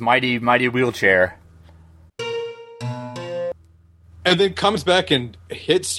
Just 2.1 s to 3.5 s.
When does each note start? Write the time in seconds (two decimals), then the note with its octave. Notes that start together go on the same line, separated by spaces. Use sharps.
2.19 A#4
2.81 B2
3.16 F3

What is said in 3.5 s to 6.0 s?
And then comes back and hits